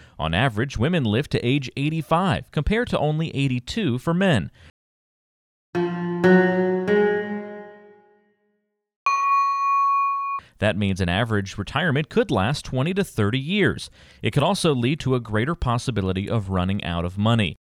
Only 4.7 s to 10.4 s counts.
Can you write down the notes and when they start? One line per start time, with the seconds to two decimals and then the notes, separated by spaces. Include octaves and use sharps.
5.75 F3
6.24 F#3
6.88 G#3
9.06 C#6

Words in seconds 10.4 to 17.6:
That means an average retirement could last 20 to 30 years. It could also lead to a greater possibility of running out of money.